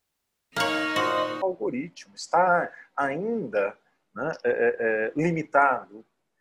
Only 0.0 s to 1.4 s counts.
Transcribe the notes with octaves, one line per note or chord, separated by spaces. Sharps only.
A#3 D#4 C#5
A#2 F#4 C5 D#5